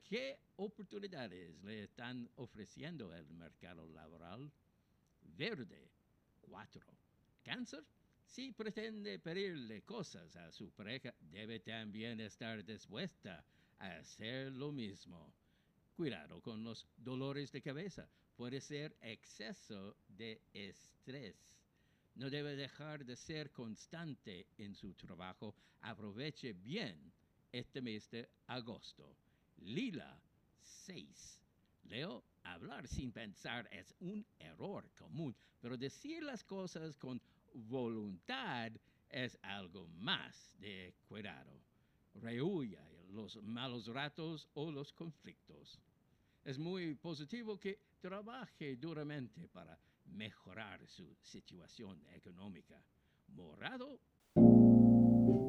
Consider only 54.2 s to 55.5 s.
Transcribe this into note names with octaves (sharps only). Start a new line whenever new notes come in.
A#1 A#2 F3 G#3 C4
C3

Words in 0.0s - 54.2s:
qué oportunidades le están ofreciendo el mercado laboral. Verde 4. Cáncer. Si pretende pedirle cosas a su pareja, debe también estar dispuesta a hacer lo mismo. Cuidado con los dolores de cabeza. Puede ser exceso de estrés. No debe dejar de ser constante en su trabajo. Aproveche bien este mes de agosto. Lila 6. Leo, hablar sin pensar es un error común, pero decir las cosas con voluntad es algo más de cuidado rehuya los malos ratos o los conflictos. Es muy positivo que trabaje duramente para mejorar su situación económica. Morado